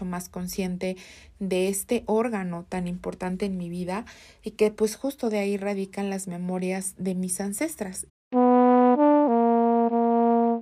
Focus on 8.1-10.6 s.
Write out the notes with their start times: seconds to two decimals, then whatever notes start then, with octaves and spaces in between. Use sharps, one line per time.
8.34 B3
8.96 D4
9.27 A#3
9.90 A#3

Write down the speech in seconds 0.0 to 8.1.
más consciente de este órgano tan importante en mi vida y que pues justo de ahí radican las memorias de mis ancestras